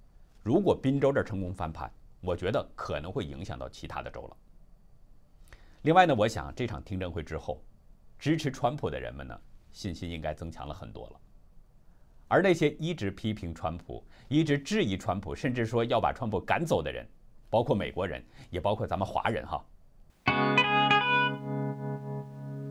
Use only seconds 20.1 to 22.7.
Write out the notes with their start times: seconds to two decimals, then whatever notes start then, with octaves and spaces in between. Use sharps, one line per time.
20.28 C#3 G#3 B3 F#4
20.58 B4
20.64 G#4
20.91 G#4
21.01 B4